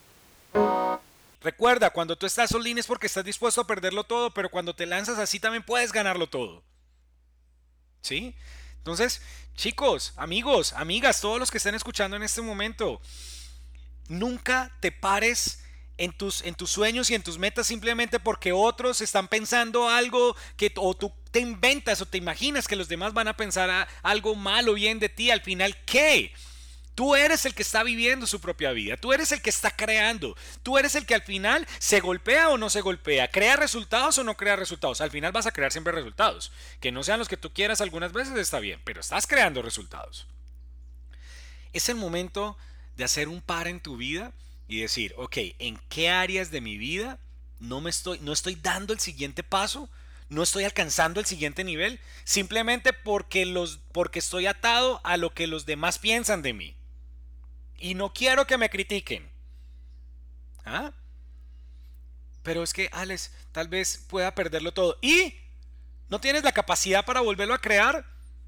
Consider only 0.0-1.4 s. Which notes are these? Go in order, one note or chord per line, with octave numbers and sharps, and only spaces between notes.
F#3 G#3 B3 D#4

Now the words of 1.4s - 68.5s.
Recuerda, cuando tú estás all in es porque estás dispuesto a perderlo todo, pero cuando te lanzas así también puedes ganarlo todo. ¿Sí? Entonces, chicos, amigos, amigas, todos los que estén escuchando en este momento, nunca te pares en tus, en tus sueños y en tus metas simplemente porque otros están pensando algo que o tú te inventas o te imaginas que los demás van a pensar algo malo bien de ti. Al final, ¿qué? Tú eres el que está viviendo su propia vida, tú eres el que está creando, tú eres el que al final se golpea o no se golpea, crea resultados o no crea resultados. Al final vas a crear siempre resultados. Que no sean los que tú quieras algunas veces está bien, pero estás creando resultados. Es el momento de hacer un par en tu vida y decir, ok, ¿en qué áreas de mi vida no me estoy, no estoy dando el siguiente paso? no estoy alcanzando el siguiente nivel simplemente porque los porque estoy atado a lo que los demás piensan de mí. Y no quiero que me critiquen. ¿Ah? Pero es que, Alex, tal vez pueda perderlo todo. ¿Y? ¿No tienes la capacidad para volverlo a crear?